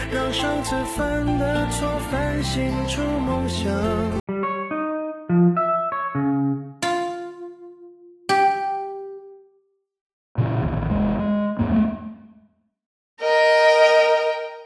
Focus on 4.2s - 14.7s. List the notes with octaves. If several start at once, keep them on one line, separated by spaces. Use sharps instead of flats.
G3
C#5
D#4
F3
E5
C#5
C#3
F4
G4
A#2 C#3 E3
A1 D#2
F1 G#3
G#3
E2 G#2 A#3
G#3 A3
A#4 D#5 G5